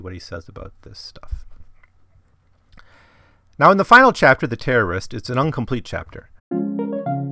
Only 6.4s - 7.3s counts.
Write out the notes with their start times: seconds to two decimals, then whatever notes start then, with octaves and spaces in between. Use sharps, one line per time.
6.51 F3 G#3 C#4 F4
6.79 A#4
6.93 C#5
7.06 C#3 F3 C#4 F5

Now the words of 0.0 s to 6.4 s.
what he says about this stuff. Now, in the final chapter, The Terrorist, it's an incomplete chapter.